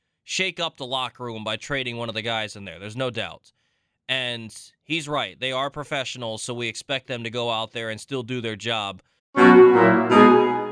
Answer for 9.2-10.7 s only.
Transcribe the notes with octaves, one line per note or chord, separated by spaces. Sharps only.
B2 F#3 C#4 F#4
A#2 F#3 A#3 E4
B2 G#3 D#4 G#4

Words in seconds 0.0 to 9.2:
shake up the locker room by trading one of the guys in there. There's no doubt. And he's right. They are professionals, so we expect them to go out there and still do their job